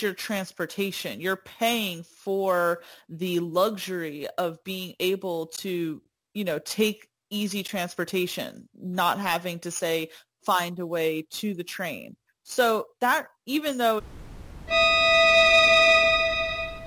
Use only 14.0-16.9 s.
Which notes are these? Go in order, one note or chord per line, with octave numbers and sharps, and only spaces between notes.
E5 D#6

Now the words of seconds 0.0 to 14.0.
your transportation. You're paying for the luxury of being able to, you know, take easy transportation, not having to say, find a way to the train. So that even though